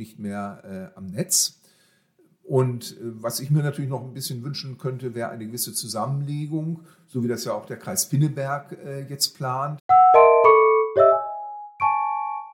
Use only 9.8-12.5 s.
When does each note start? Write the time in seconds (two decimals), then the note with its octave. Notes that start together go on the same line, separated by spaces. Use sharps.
9.89 F#5 E6
10.14 A#4 D#5 E5 A5 C6 D7
10.44 A4 B5 C#6 D6 C#7
10.96 G4 C#5 D#5 E5 E6
11.12 G#5
11.80 G#5 A5 C#6 D7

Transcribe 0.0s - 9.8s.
nicht mehr äh, am Netz. Und äh, was ich mir natürlich noch ein bisschen wünschen könnte, wäre eine gewisse Zusammenlegung, so wie das ja auch der Kreis Pinneberg äh, jetzt plant.